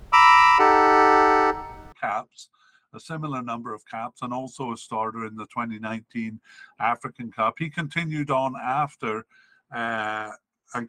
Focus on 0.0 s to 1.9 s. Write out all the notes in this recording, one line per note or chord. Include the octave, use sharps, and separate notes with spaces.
A#5 B5 D6 E6
D#4 G4 A4 F#5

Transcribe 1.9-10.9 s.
caps a similar number of caps and also a starter in the 2019 African Cup. He continued on after and